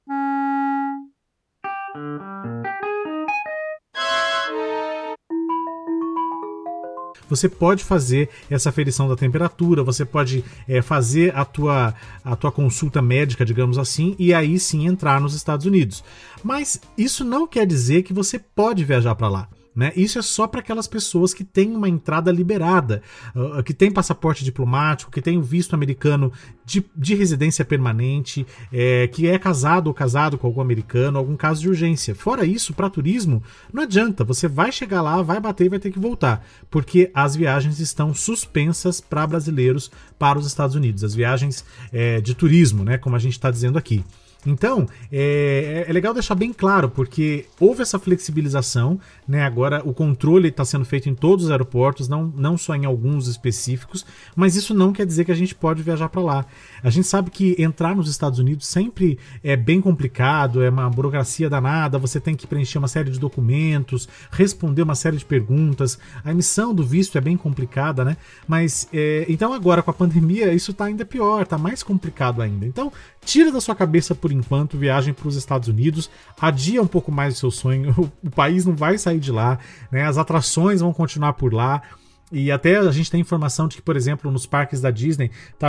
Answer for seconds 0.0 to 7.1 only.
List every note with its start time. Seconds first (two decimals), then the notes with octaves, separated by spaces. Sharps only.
0.10 C#4
1.64 G4
1.95 D3
2.20 G3
2.44 A#2
2.64 G4
2.83 G#4
3.05 D#4
3.28 G#5
3.46 D#5
3.97 C#5 E5 C6 E6 F#6 G#6
4.48 D#4 A4
5.30 E4
5.49 B5
5.67 E5
5.87 E4
6.01 C#6
6.16 B5
6.32 G#5
6.43 G#4
6.66 F5
6.84 C5
6.97 C6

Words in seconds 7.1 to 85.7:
você pode fazer essa aferição da temperatura, você pode é, fazer a tua, a tua consulta médica, digamos assim, e aí sim entrar nos Estados. Unidos. Mas isso não quer dizer que você pode viajar para lá. Né? Isso é só para aquelas pessoas que têm uma entrada liberada, uh, que têm passaporte diplomático, que têm visto americano de, de residência permanente, é, que é casado ou casado com algum americano, algum caso de urgência. Fora isso, para turismo, não adianta, você vai chegar lá, vai bater e vai ter que voltar, porque as viagens estão suspensas para brasileiros para os Estados Unidos, as viagens é, de turismo, né, como a gente está dizendo aqui. Então, é, é, legal deixar bem claro, porque houve essa flexibilização, né? Agora o controle está sendo feito em todos os aeroportos, não, não só em alguns específicos, mas isso não quer dizer que a gente pode viajar para lá. A gente sabe que entrar nos Estados Unidos sempre é bem complicado, é uma burocracia danada, você tem que preencher uma série de documentos, responder uma série de perguntas, a emissão do visto é bem complicada, né? Mas é, então agora com a pandemia isso está ainda pior, está mais complicado ainda. Então, tira da sua cabeça por enquanto viagem para os Estados Unidos, adia um pouco mais o seu sonho, o país não vai sair de lá, né? as atrações vão continuar por lá. E até a gente tem informação de que, por exemplo, nos parques da Disney está